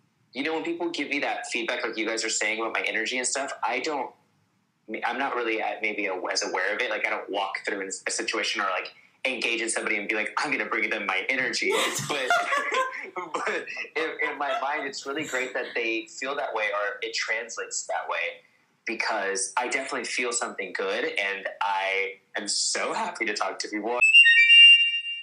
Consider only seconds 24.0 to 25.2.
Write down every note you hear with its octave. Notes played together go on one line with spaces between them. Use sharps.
E7
F7
A#6
D7
F7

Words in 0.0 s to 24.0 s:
you know, when people give me that feedback, like you guys are saying about my energy and stuff, I don't. I'm not really at maybe as aware of it. Like I don't walk through a situation or like engage in somebody and be like, I'm going to bring them my energy. but but in, in my mind, it's really great that they feel that way or it translates that way because I definitely feel something good and I am so happy to talk to people